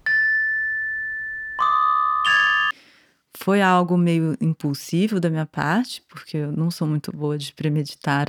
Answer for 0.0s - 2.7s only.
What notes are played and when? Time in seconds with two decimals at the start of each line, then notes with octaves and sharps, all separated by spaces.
0.06 A6
1.59 C6 D6 D#6
2.25 G#6 A6 F7 G7